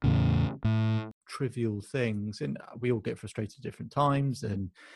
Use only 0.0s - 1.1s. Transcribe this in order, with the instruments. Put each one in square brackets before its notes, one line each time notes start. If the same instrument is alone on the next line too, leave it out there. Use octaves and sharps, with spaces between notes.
[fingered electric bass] E2 A2 C#3
A2